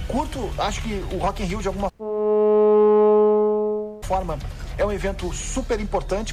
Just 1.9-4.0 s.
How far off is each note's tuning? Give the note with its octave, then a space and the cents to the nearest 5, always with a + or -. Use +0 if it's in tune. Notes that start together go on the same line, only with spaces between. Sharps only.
G#3 +30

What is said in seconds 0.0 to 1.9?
curto acho que o Rock in Rio de alguma